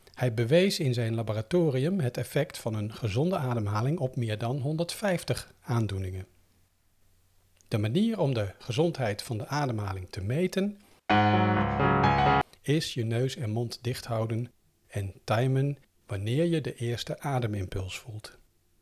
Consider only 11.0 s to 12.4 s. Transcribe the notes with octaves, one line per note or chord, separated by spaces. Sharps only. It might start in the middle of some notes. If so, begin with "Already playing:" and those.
G#2 F#5
F#3
C#2
C#3 F#3
C#2 G#5
F#5
C#3